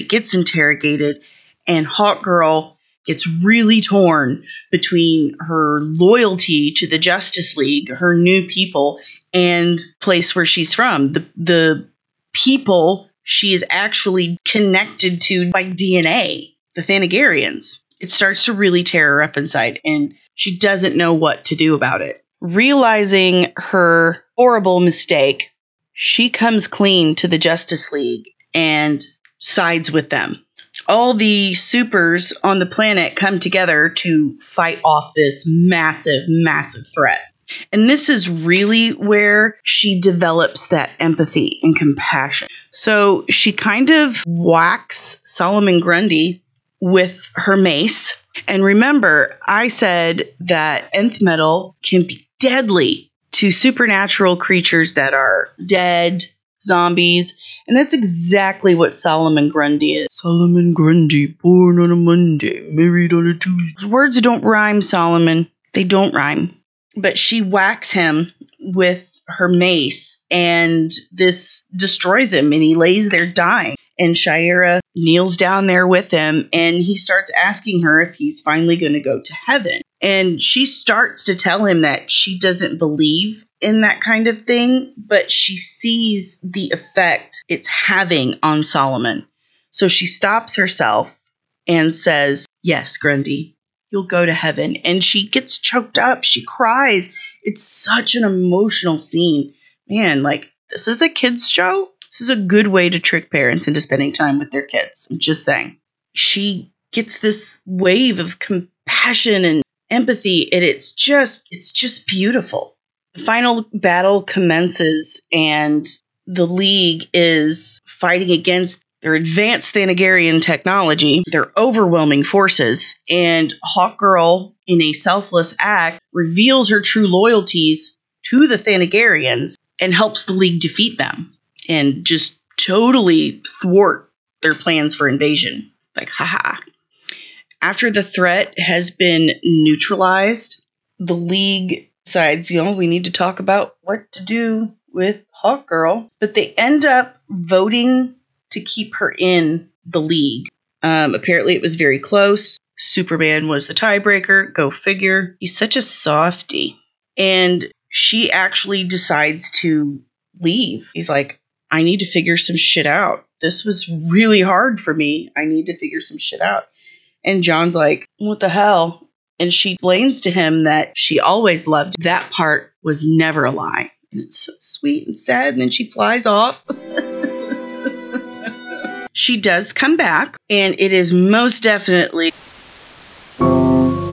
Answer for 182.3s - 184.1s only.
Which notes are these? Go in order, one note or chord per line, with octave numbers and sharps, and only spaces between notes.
G1 C3 F3 C4 C#6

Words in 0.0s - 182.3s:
gets interrogated, and Hawkgirl gets really torn between her loyalty to the Justice League, her new people, and place where she's from. The the people she is actually connected to by DNA, the Thanagarians. It starts to really tear her up inside, and she doesn't know what to do about it. realizing her horrible mistake, she comes clean to the Justice League and sides with them. All the supers on the planet come together to fight off this massive, massive threat. And this is really where she develops that empathy and compassion. So she kind of whacks Solomon Grundy with her mace. And remember, I said that nth metal can be deadly to supernatural creatures that are dead, zombies. And that's exactly what Solomon Grundy is. Solomon Grundy, born on a Monday, married on a Tuesday. Words don't rhyme, Solomon. They don't rhyme but she whacks him with her mace and this destroys him and he lays there dying and Shira kneels down there with him and he starts asking her if he's finally going to go to heaven and she starts to tell him that she doesn't believe in that kind of thing but she sees the effect it's having on Solomon so she stops herself and says yes Grundy you'll go to heaven. And she gets choked up. She cries. It's such an emotional scene. Man, like, this is a kids' show. This is a good way to trick parents into spending time with their kids. I'm just saying. She gets this wave of compassion and empathy, and it's just, it's just beautiful. The final battle commences, and the League is fighting against their advanced Thanagarian technology, their overwhelming forces, and Hawkgirl, in a selfless act, reveals her true loyalties to the Thanagarians and helps the League defeat them and just totally thwart their plans for invasion. Like, haha. After the threat has been neutralized, the League decides, you know, we need to talk about what to do with Hawkgirl. But they end up voting to keep her in the league. Um, apparently, it was very close. Superman was the tiebreaker. Go figure. He's such a softy. And she actually decides to leave. He's like, I need to figure some shit out. This was really hard for me. I need to figure some shit out. And John's like, What the hell? And she explains to him that she always loved that part was never a lie. And it's so sweet and sad. And then she flies off. she does come back, and it is most definitely